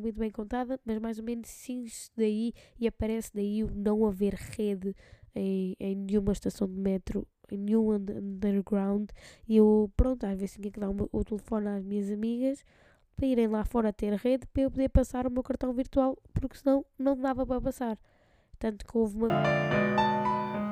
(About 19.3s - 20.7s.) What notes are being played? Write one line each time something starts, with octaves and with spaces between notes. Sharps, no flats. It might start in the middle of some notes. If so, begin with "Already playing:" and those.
Already playing: F2 D3 F3 G#3 E5 F5
D5
B2 G#3 D5
A5
B5
G#3